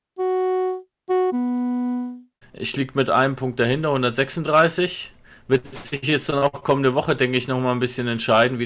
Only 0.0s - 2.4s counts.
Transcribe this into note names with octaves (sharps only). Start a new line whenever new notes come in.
F#4
F#4
B3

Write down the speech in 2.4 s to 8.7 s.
Ich liege mit einem Punkt dahinter, 136. Wird sich jetzt dann auch kommende Woche, denke ich, noch mal ein bisschen entscheiden, wie